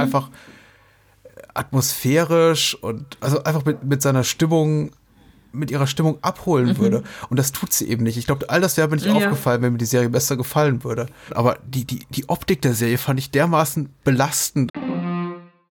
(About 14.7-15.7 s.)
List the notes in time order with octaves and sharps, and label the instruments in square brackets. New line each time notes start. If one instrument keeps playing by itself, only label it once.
[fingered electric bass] D4
C4
F#3
F3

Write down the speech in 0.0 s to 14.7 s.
einfach atmosphärisch und also einfach mit, mit seiner Stimmung mit ihrer Stimmung abholen mhm. würde. Und das tut sie eben nicht. Ich glaube, all das wäre mir nicht ja. aufgefallen, wenn mir die Serie besser gefallen würde. Aber die, die, die Optik der Serie fand ich dermaßen belastend.